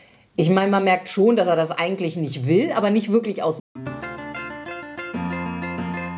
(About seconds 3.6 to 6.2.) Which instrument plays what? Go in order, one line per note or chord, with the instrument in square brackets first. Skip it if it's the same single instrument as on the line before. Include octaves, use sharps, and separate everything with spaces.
[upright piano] C3
[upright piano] D2 D3 [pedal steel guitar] D4
[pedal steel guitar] F4 C5 F5
D4
F4 C5 F5
D4
F4 C5 F5
D4
F4 C5 F5
[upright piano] F2 F3 [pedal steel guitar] A#3
[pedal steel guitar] F4 C5
A#3
F4 C5
[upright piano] F2 F3 [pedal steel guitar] A#3
[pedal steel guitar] F4 C5